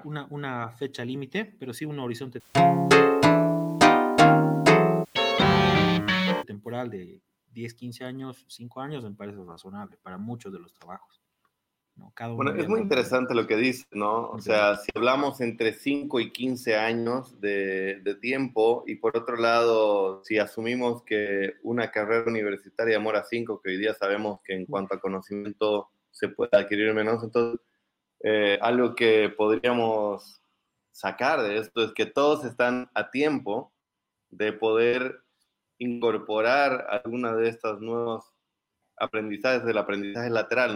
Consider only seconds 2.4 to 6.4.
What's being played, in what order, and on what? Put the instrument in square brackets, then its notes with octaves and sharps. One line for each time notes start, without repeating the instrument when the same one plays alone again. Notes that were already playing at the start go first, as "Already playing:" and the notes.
[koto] C#3 F3
C#4 F#4 G#4 A4 C5 D#5
E3 D4 E4
B3 D#4 F4 G4 D5 D#5
D#3 A#3 C4 C#4 F4
E3 F#3 F#4 G#4 A4 C5
[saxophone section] C3 A3 A#3 [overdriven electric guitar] C#5
[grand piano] D2 G2 F#3 [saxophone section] D4 G4 [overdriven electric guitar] C5 F5
[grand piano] G#2 [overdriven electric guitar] F3
[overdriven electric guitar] F#3 [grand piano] G#6 A6 F#7
[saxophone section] D2 A#4 C5